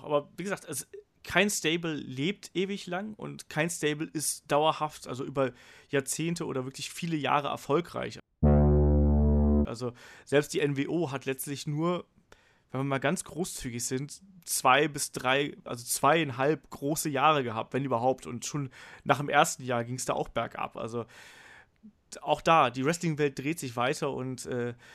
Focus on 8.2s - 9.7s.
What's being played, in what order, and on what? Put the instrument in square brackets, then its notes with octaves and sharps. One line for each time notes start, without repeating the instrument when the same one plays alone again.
[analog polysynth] D2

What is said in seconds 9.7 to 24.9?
Also selbst die NWO hat letztlich nur wenn wir mal ganz großzügig sind, zwei bis drei, also zweieinhalb große Jahre gehabt, wenn überhaupt. Und schon nach dem ersten Jahr ging es da auch bergab. Also auch da, die Wrestling-Welt dreht sich weiter und äh,